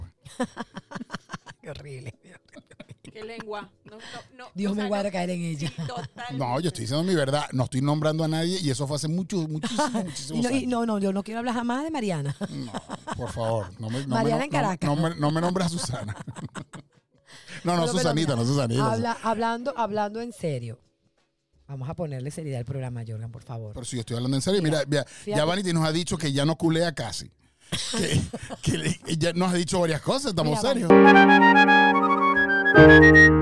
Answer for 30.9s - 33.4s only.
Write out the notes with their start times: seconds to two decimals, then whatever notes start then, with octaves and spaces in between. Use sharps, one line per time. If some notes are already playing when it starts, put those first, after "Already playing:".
Already playing: G3 C#4 G4 A#4
31.04 G#5
31.14 G5
31.28 G#5
31.40 A#5
31.54 G#5
31.67 G#5
31.94 C#6
32.02 D#6
32.09 C#6
32.17 D#6
32.20 C#6
32.35 G#6
32.48 G6
32.64 G#6
32.74 D#2 D#3 A#3 D#4 G#4 G6
32.88 G#6
33.02 A#6
33.14 A#6